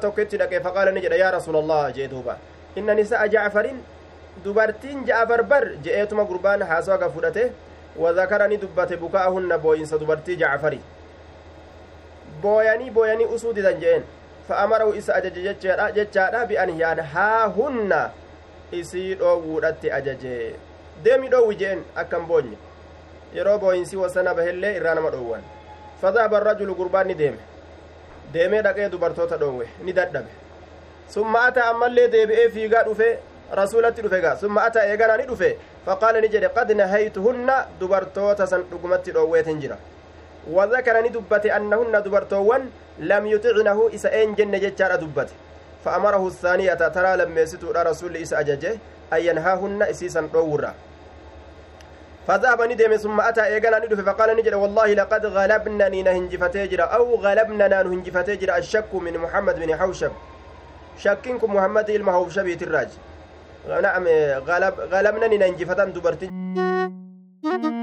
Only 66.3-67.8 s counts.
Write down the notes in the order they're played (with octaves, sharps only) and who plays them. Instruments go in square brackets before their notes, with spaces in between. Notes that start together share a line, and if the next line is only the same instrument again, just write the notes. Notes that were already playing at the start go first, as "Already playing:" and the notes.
Already playing: [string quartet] F#3
[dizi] F#4
D#4
[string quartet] A#3 [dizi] F#4
[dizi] D#4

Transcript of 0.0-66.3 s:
توكيت لك فقال نجد يا رسول الله جئتوبا إن نساء جعفر دبرتين جعفر بر جئتما قربان حاسوا قفودته وذكرني دبت بكاءهن بوينس دبرتي جعفري booyanii usuu didan jeen fa'amarahu isa ajaje jechaadha bi'an yaan haa hunna isii dhoowwuudhatti ajaje deemi dhoowwi jeen akkan boonye yeroo booyinsi wasana bahellee irraa nama dhoowwan fadahaba arrajulu gurbaan ni deeme deemee dhaqee dubartoota dhoowwe ni dadhabe summa ata ammallee deebi'ee fiigaa dhufe rasuulatti dhufe gaa summa ata eeganaa ni dhufe faqaala ni jedhe qad nahaytuhunna dubartoota san dhugumatti dhoowweetin jira وذكر ندبت أنهن دبرتوان لم يطعنه إسا إن جنة جتشار دبت فأمره الثانية ترى لما يستو رسول إسا أججه أن ينهاهن إسيسا دورا فذهب ندم ثم أتى إيقانا ندف فقال نجر والله لقد غلبنني نهنجفتي جرا أو غلبننا نهنجفتي جرا الشك من محمد بن حوشب. شكينكم محمد المهوشب يتراج. نعم غلب غلبنني نهنجفتان دبرتين